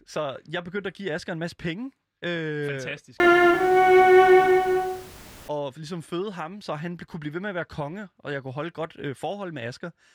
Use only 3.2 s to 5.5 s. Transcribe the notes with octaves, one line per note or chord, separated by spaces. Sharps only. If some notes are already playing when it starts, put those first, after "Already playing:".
Already playing: F4
F#4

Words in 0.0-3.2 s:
Så jeg begyndte at give Asger en masse penge. Øh, Fantastisk.